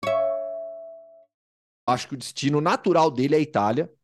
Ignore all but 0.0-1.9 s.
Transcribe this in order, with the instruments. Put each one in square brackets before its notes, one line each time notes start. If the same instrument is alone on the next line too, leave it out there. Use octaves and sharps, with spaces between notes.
[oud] C#5 E5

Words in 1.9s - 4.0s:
acho que o destino natural dele é a Itália.